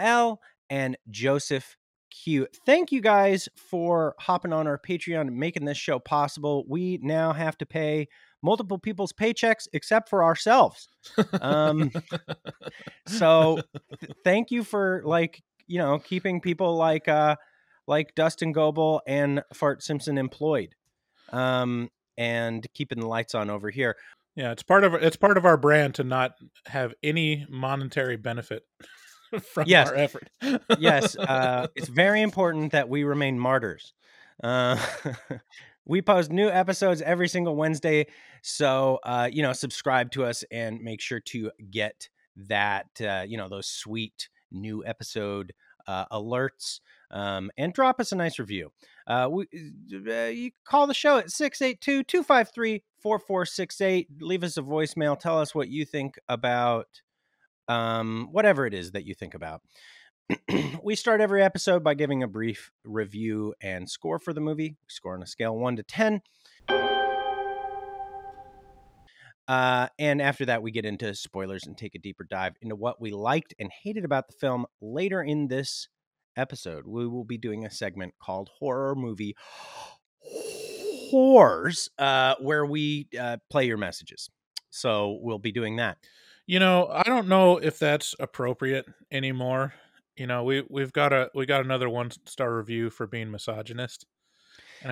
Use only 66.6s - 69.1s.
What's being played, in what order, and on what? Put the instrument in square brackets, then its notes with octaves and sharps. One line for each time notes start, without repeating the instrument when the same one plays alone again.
[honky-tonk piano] G4 G#4 C5 [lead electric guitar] G5